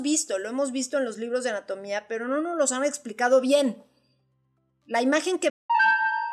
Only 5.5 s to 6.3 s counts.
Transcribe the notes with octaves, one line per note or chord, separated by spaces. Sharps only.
A5 A#5 G6